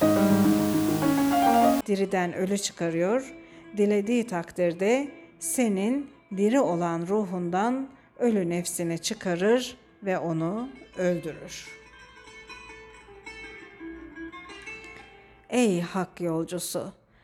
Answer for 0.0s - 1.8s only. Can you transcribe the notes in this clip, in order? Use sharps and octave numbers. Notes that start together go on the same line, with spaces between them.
G#2 D#5
G3
G#2
G#2
G#2
G#2
D#3
C#4
C#4
C#4 F5
A#3 G5
F5
C#4 D#5